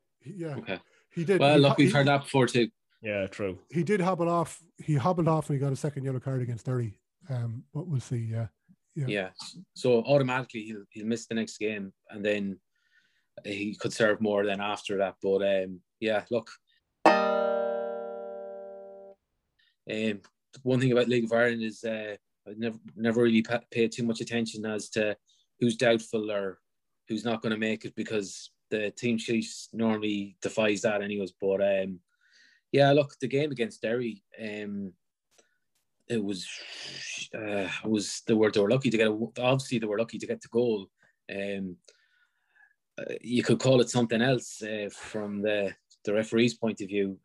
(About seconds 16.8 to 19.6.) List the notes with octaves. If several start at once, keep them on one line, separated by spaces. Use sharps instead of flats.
G3 A#3 D#5 A5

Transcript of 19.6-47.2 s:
um, one thing about League of Ireland is uh, I never never really pa- paid too much attention as to who's doubtful or who's not going to make it because the team sheet normally defies that anyways. But um, yeah, look, the game against Derry, um, it was uh, was they were they were lucky to get a, obviously they were lucky to get the goal. Um, uh, you could call it something else uh, from the the referee's point of view.